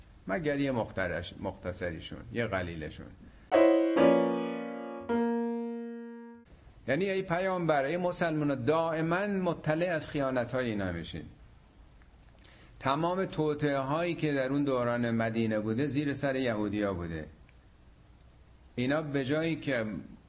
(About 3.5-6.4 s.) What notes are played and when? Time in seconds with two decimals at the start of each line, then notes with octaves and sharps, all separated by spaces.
3.52 E4 C5 C#5 D#5 E5 F#5
3.96 F3 A#3 C#4 B4 C#5 D5
5.09 A#3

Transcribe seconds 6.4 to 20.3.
یعنی ای پیامبر ای مسلمان دائما مطلع از خیانت های اینا میشین. تمام توطعه هایی که در اون دوران مدینه بوده زیر سر یهودیا بوده. اینا به جایی که